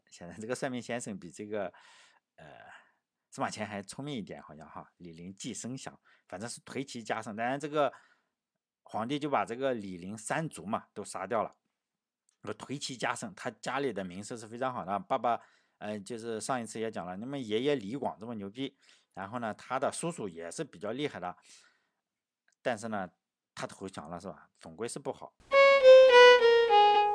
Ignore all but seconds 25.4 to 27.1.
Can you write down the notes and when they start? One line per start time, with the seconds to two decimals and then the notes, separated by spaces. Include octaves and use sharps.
25.53 C#5
25.82 C5
26.11 B4
26.41 A#4
26.70 G#4